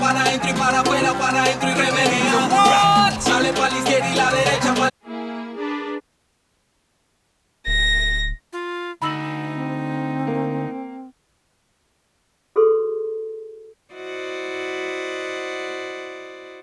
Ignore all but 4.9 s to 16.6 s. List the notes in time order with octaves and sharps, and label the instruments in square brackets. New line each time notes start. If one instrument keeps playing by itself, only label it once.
[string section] A#3 E4 G#4
D4 G#4 A#4 B4
[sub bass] D1 [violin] A#6
[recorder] F4
[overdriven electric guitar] D2 [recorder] D#4 [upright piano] B5 E6 F#7
[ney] C4
[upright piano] A#3
[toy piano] F#4 G#4 A4 B4 C6
[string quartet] E4 F#4 C5 D5 D#5 F#5